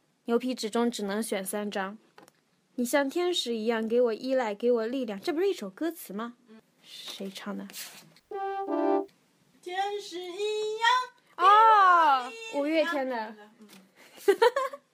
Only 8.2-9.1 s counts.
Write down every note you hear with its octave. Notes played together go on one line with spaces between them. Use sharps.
G4
D4 E4 F4 G4